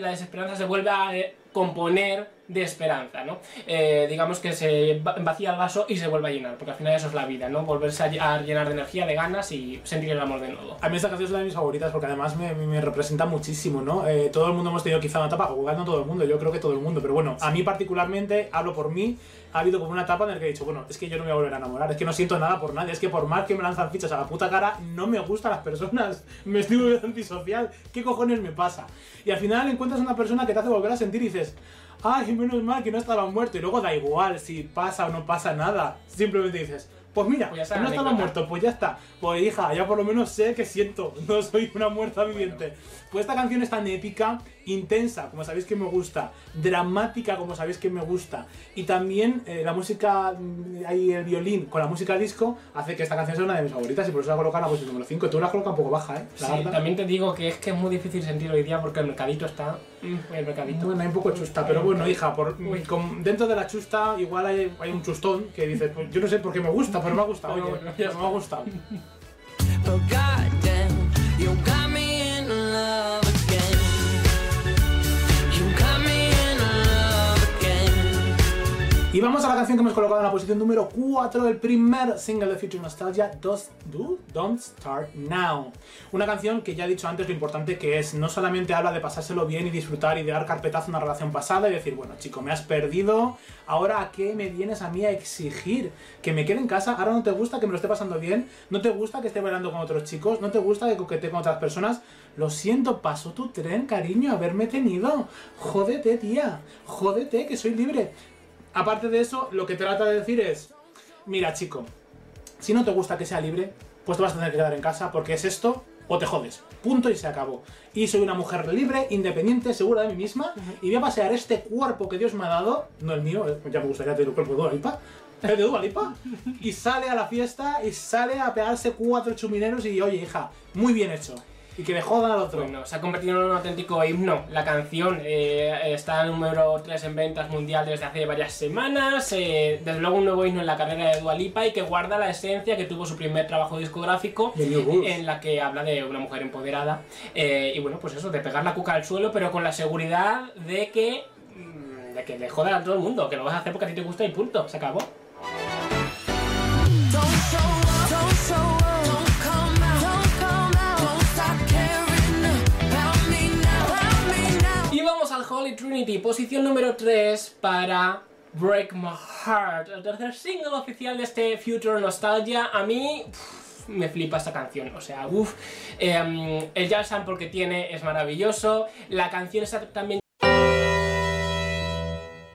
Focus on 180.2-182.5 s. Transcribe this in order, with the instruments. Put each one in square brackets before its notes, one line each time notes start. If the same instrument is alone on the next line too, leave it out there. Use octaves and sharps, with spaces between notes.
[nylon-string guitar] E2 C5 [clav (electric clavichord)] G4 [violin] B4 E5 [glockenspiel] B5 F6 A#6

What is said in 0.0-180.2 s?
la, desesperanza se vuelve a eh, componer de esperanza, ¿no? Eh, digamos que se vacía el vaso y se vuelve a llenar, porque al final eso es la vida, ¿no? Volverse a, llenar de energía, de ganas y sentir el amor de nuevo. A mí esta canción es una de mis favoritas porque además me, representa muchísimo, ¿no? Eh, todo el mundo hemos tenido quizá una etapa, o no todo el mundo, yo creo que todo el mundo, pero bueno, a mí particularmente, hablo por mí, ha habido como una etapa en la que he dicho, bueno, es que yo no me voy a volver a enamorar, es que no siento nada por nadie, es que por más que me lanzan fichas a la puta cara, no me gustan las personas, me estoy volviendo antisocial, ¿qué cojones me pasa? Y al final encuentras una persona que te hace volver a sentir y dices, ay, menos mal que no estaba muerto. Y luego da igual si pasa o no pasa nada. Simplemente dices, pues mira, pues no estaba muerto, pues ya está. Pues hija, ya por lo menos sé que siento, no soy una muerta viviente. Pues esta canción es tan épica, intensa, como sabéis que me gusta, dramática, como sabéis que me gusta, y también eh, la música, mm, ahí el violín con la música disco, hace que esta canción sea una de mis favoritas y por eso la colocan en la posición número 5. Tú la colocas un poco baja, ¿eh? sí, también te digo que es que es muy difícil sentir hoy día porque el mercadito está. Mm, el mercadito. Bueno, hay un poco chusta, pero bueno, hija, por, dentro de la chusta igual hay, hay, un chustón que dices, pues yo no sé por qué me gusta, pero me ha gustado, oye, me ha gustado. Y vamos a la canción que hemos colocado en la posición número 4, el primer single de Future Nostalgia, Do, Don't Start Now. Una canción que ya he dicho antes lo importante que es, no solamente habla de pasárselo bien y disfrutar y de dar carpetazo a una relación pasada y decir, bueno chico, me has perdido, ahora a qué me vienes a mí a exigir? Que me quede en casa, ahora no te gusta que me lo esté pasando bien, no te gusta que esté bailando con otros chicos, no te gusta que coquetee con otras personas, lo siento, paso tu tren, cariño, haberme tenido. Jódete, tía, jódete, que soy libre. Aparte de eso, lo que trata de decir es, mira chico, si no te gusta que sea libre, pues te vas a tener que quedar en casa porque es esto o te jodes. Punto y se acabó. Y soy una mujer libre, independiente, segura de mí misma y voy a pasear este cuerpo que Dios me ha dado, no el mío, eh, ya me gustaría tener el cuerpo de Dualipa, el de Dualipa, y sale a la fiesta y sale a pegarse cuatro chumineros y oye hija, muy bien hecho. Y que le jodan al otro. Bueno, se ha convertido en un auténtico himno. La canción eh, está número 3 en ventas mundial desde hace varias semanas. eh, desde luego un nuevo himno en la carrera de Dua Lipa y que guarda la esencia que tuvo su primer trabajo discográfico en la que habla de una mujer empoderada. eh, y bueno, pues eso, de pegar la cuca al suelo, pero con la seguridad de que... mm, De que le jodan a todo el mundo, que lo vas a hacer porque a ti te gusta y punto, se acabó. Don't show Holy Trinity, posición número 3 para Break My Heart, el tercer single oficial de este Future Nostalgia. A mí pff, me flipa esta canción, o sea, uff, el jazz sample que tiene es maravilloso, la canción está tan bien